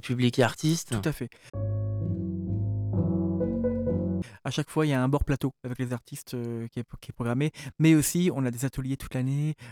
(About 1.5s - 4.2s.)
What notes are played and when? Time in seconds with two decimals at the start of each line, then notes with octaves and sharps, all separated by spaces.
1.53 G#1 C#5
2.01 F#2 E3
2.47 G#1
2.93 F#2 E3
3.40 F#1 B4
3.64 B4
3.86 E3 B4
3.89 F#2